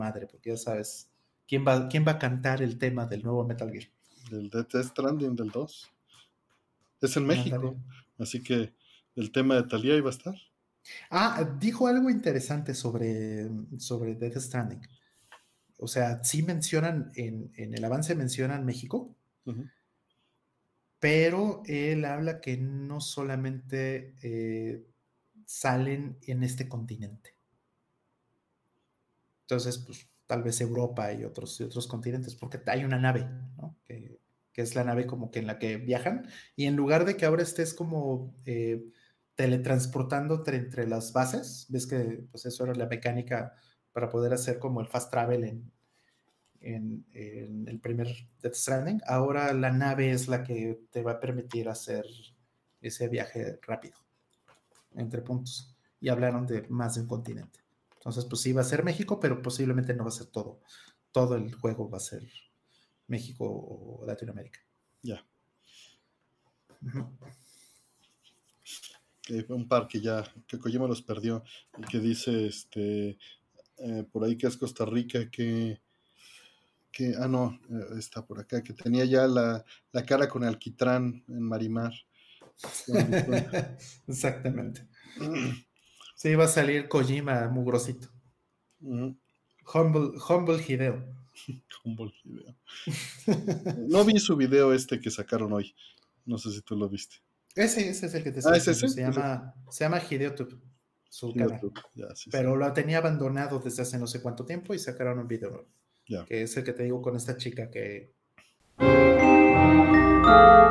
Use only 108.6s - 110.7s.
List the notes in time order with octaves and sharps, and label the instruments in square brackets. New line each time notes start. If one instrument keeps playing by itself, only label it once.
[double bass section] E2 C#3 C#4 [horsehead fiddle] G4 C5
[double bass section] C4 [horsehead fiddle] D#4 G4 [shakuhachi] G5 [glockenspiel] C7 E7
[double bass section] F2 C3 E3 [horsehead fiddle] D#4
[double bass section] B1 F2 C3 [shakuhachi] G4 [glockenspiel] D6 A#6
[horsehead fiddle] A3 G#4 [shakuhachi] F5 [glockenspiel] D#6 F6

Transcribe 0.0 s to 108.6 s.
madre, porque ya sabes quién va, quién va a cantar el tema del nuevo Metal Gear. Del Death Stranding del 2. Es en México, así que el tema de Talía iba a estar. Ah, dijo algo interesante sobre, sobre Death Stranding. O sea, sí mencionan, en, el avance mencionan México, pero él habla que no solamente eh, salen en este continente. Entonces, pues tal vez Europa y otros, otros continentes, porque hay una nave, ¿no? Que, es la nave como que en la que viajan, y en lugar de que ahora estés como eh, teletransportando entre, las bases, ves que pues eso era la mecánica para poder hacer como el fast travel en, en, el primer Death Stranding. Ahora la nave es la que te va a permitir hacer ese viaje rápido entre puntos. Y hablaron de más de un continente. Entonces, pues sí, va a ser México, pero posiblemente no va a ser todo. Todo el juego va a ser México o Latinoamérica. Ya. Un par que ya, que Kojima los perdió y que dice este eh, por ahí que es Costa Rica, que que, ah, no, eh, está por acá, que tenía ya la, cara con alquitrán en Marimar. Exactamente. sí, iba a salir Kojima mugrosito. humble, humble Hideo. humble Hideo. no vi su video este que sacaron hoy. No sé si tú lo viste. Ese, ese es el que te ah, ¿es ese? Se llama, se llama Hideotube, su canal. Pero lo tenía abandonado desde hace no sé cuánto tiempo y sacaron un video que es el que te digo con esta chica que,